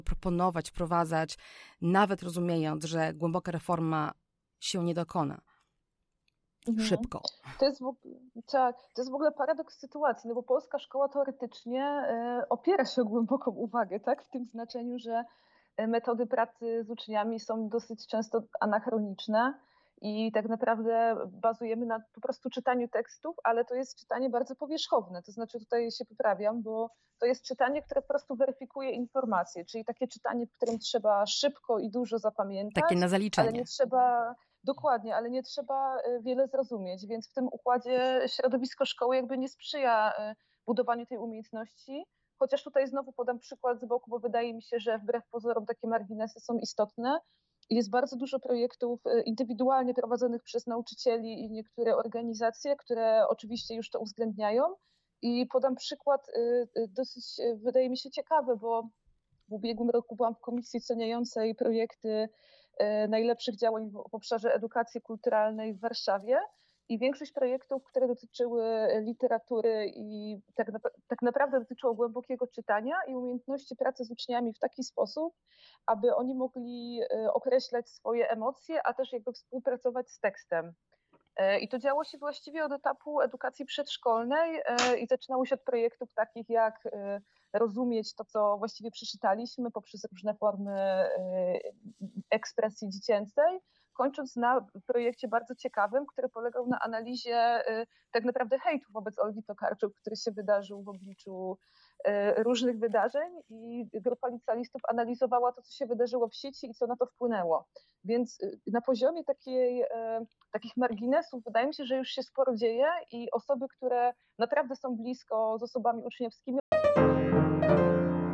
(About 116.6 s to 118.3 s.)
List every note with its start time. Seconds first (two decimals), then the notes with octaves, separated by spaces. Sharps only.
116.72 D#5
116.84 D5
116.96 F1 F2 D#3 C5
117.32 F1 F2 D#3
117.62 D#5
117.68 G1 F2 D3 F3 D5
117.77 C5